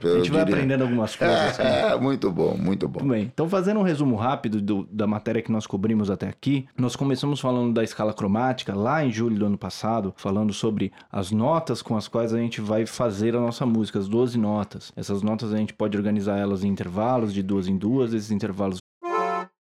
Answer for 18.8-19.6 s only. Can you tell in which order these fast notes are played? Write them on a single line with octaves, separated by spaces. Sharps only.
F4 G3 A4 F#3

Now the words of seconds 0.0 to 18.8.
A gente vai aprendendo algumas coisas. É, é, muito bom, muito bom. Muito bem. Então, fazendo um resumo rápido do, da matéria que nós cobrimos até aqui, nós começamos falando da escala cromática lá em julho do ano passado, falando sobre as notas com as quais a gente vai fazer a nossa música, as 12 notas. Essas notas a gente pode organizar elas em intervalos, de duas em duas, esses intervalos